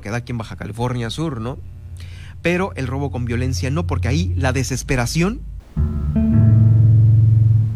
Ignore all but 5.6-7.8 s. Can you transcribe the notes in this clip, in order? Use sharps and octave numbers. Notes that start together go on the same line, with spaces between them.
E1 D2
A3
F1 A2 D3 D#3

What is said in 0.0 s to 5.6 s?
que da aquí en Baja California Sur, ¿no? Pero el robo con violencia no, porque ahí la desesperación